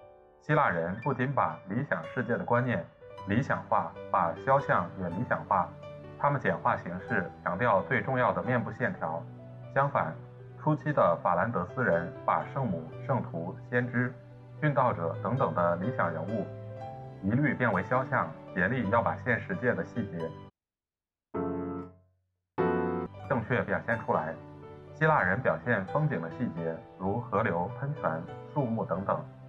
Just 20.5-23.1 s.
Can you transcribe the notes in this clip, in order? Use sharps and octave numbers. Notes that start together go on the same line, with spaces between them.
F#2 C#3 F3 A3
F#2 F3 B3 F#4 A4